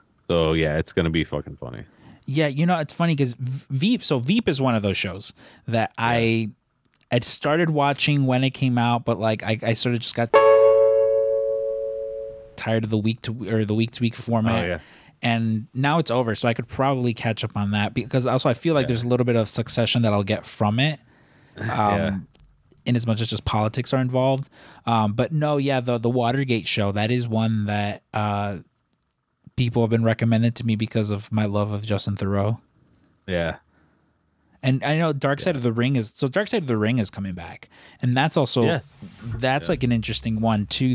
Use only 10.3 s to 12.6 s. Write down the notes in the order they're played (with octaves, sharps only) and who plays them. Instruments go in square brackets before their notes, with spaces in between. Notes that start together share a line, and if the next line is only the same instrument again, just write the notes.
[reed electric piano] A4 C#5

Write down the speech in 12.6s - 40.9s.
tired of the week to or the week to week format. Oh, yeah. And now it's over, so I could probably catch up on that because also I feel like there's a little bit of succession that I'll get from it. Um, yeah. in as much as just politics are involved. Um, but no, yeah, the the Watergate show that is one that uh, people have been recommended to me because of my love of Justin Theroux. Yeah. And I know Dark Side of the Ring is so Dark Side of the Ring is coming back, and that's also Yes. that's like an interesting one too.